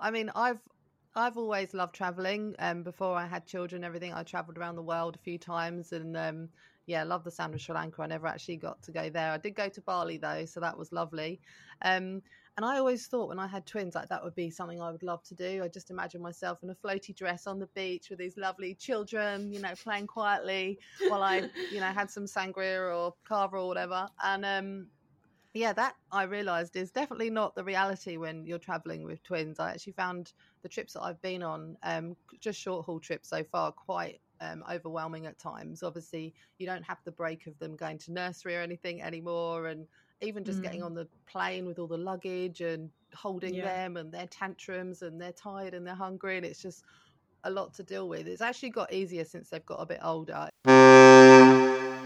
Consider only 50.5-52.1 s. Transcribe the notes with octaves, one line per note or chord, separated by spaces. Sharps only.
C3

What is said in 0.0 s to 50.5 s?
I mean, I've I've always loved traveling. Um, before I had children, everything I travelled around the world a few times, and um, yeah, love the sound of Sri Lanka. I never actually got to go there. I did go to Bali though, so that was lovely. Um, and I always thought when I had twins, like that would be something I would love to do. I just imagine myself in a floaty dress on the beach with these lovely children, you know, playing quietly while I, you know, had some sangria or cava or whatever. And um, yeah, that I realised is definitely not the reality when you're travelling with twins. I actually found the trips that I've been on, um, just short haul trips so far, quite um, overwhelming at times. Obviously, you don't have the break of them going to nursery or anything anymore, and even just mm. getting on the plane with all the luggage and holding yeah. them and their tantrums and they're tired and they're hungry and it's just a lot to deal with. It's actually got easier since they've got a bit older.